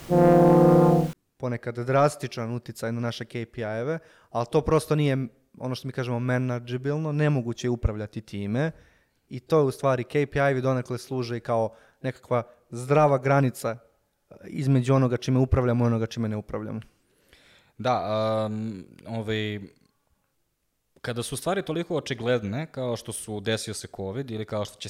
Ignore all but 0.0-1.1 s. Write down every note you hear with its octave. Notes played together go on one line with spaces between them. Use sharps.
D#3 F3 B3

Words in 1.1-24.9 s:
ponekad drastičan uticaj na naše KPI-eve, ali to prosto nije ono što mi kažemo manageabilno, nemoguće je upravljati time i to je u stvari KPI-evi donekle služe kao nekakva zdrava granica e, između onoga čime upravljamo i onoga čime ne upravljamo. Da, um, ovaj, kada su stvari toliko očigledne, kao što su desio se COVID ili kao što će